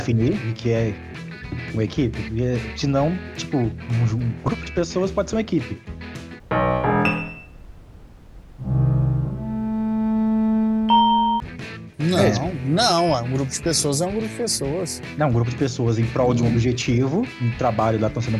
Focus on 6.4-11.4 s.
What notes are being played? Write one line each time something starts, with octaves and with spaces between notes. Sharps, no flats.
B1
E1
E7
C2 D#3
A3
A#5 G7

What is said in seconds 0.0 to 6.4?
definir o que é uma equipe? Porque, senão, tipo, um grupo de pessoas pode ser uma equipe.